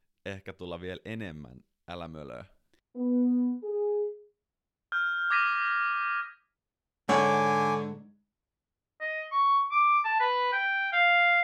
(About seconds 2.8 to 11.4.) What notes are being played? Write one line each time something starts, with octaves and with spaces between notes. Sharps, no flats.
B3
G#4
F6 G6
D6 D#6 G#6 A#6 B6 D#7
G#2 D3 C#5 F#5 G#5 D6
D#5
C#6
D6
A5
B4
G5
F5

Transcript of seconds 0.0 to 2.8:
ehkä tulla vielä enemmän älämölöä.